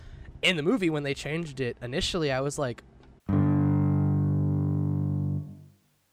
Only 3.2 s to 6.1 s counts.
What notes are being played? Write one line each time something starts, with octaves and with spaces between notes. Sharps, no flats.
G2 D3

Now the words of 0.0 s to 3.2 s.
In the movie, when they changed it initially, I was like,